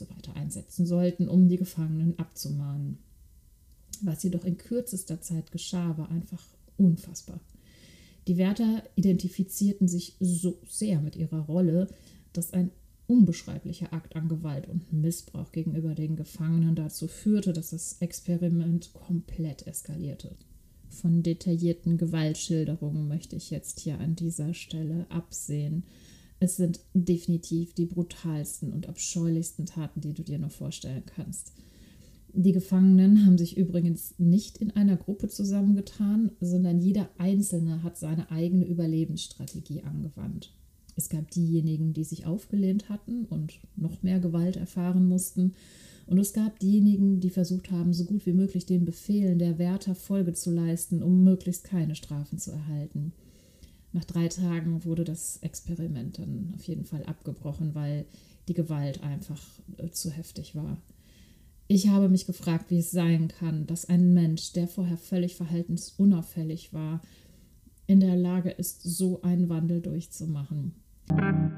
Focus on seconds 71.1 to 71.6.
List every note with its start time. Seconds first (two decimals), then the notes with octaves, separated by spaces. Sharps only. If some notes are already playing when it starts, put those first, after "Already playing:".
Already playing: F#2 D#3
71.18 G#3
71.22 G3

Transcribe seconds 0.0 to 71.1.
so weiter einsetzen sollten, um die Gefangenen abzumahnen. Was jedoch in kürzester Zeit geschah, war einfach unfassbar. Die Wärter identifizierten sich so sehr mit ihrer Rolle, dass ein unbeschreiblicher Akt an Gewalt und Missbrauch gegenüber den Gefangenen dazu führte, dass das Experiment komplett eskalierte. Von detaillierten Gewaltschilderungen möchte ich jetzt hier an dieser Stelle absehen. Es sind definitiv die brutalsten und abscheulichsten Taten, die du dir noch vorstellen kannst. Die Gefangenen haben sich übrigens nicht in einer Gruppe zusammengetan, sondern jeder Einzelne hat seine eigene Überlebensstrategie angewandt. Es gab diejenigen, die sich aufgelehnt hatten und noch mehr Gewalt erfahren mussten. Und es gab diejenigen, die versucht haben, so gut wie möglich den Befehlen der Wärter Folge zu leisten, um möglichst keine Strafen zu erhalten. Nach drei Tagen wurde das Experiment dann auf jeden Fall abgebrochen, weil die Gewalt einfach äh, zu heftig war. Ich habe mich gefragt, wie es sein kann, dass ein Mensch, der vorher völlig verhaltensunauffällig war, in der Lage ist, so einen Wandel durchzumachen.